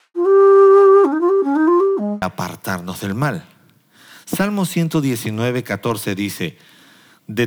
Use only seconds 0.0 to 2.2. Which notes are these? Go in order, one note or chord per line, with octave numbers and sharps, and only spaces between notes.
F4
G4
C#4
D#4
F4
G4
C#4
D#4
F4
G4
G#3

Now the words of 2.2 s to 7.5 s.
apartarnos del mal. Salmo 119, 14 dice, de